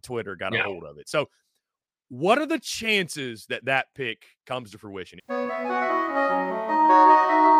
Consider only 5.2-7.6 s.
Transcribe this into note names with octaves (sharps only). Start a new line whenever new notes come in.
B3 C#5
B3 E5
G#5
F#4 F#5
E5
E4 D#5
C#4
D#5
F#3
A3
D#4 D#5
F#4 C#5
F#4 D#5
D#4 E5
E5